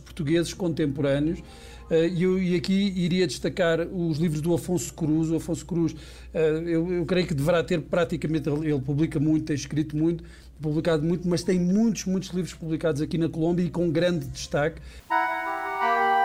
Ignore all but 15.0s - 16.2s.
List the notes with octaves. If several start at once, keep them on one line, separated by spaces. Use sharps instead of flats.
E4 F#5 A#5
E4
G4
G4
A#3 G5 B5
G4